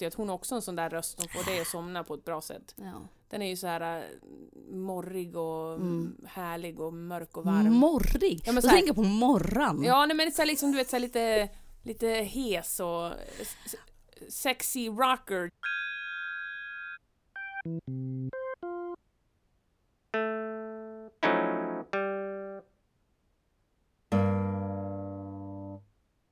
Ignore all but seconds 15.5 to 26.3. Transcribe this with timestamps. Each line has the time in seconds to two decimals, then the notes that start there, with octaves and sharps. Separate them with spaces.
15.63 F6 G6 G#6 D#7
17.36 G5
17.65 E3
17.88 C3
18.33 C5
18.63 F4
20.14 A3
21.23 F3 F#3 A3 C#4 D#4 E4
21.93 G3
24.12 G2 A#3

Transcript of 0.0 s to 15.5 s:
ju att hon har också en sån där röst som får dig att somna på ett bra sätt. Ja. Den är ju så här äh, morrig och härlig och mörk och varm. Morrig! Ja, men så här- tänker på morran. Ja, nej men så här, liksom, du vet så här, lite, lite hes och sexy rocker